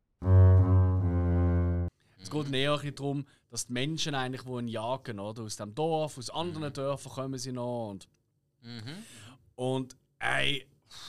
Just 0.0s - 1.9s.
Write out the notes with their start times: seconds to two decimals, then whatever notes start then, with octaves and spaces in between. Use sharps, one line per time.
0.23 F#2
0.62 F#2
1.02 F2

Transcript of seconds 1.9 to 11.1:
Es geht näher ein bisschen darum, dass die Menschen eigentlich ihn jagen, oder? Aus dem Dorf, aus anderen Dörfern kommen sie noch und und ey,